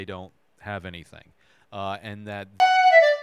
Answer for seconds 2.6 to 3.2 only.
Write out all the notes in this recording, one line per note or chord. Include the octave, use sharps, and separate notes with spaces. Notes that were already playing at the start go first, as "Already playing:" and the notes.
Already playing: F#5
E5
D5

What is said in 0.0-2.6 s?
don't have anything, uh, and that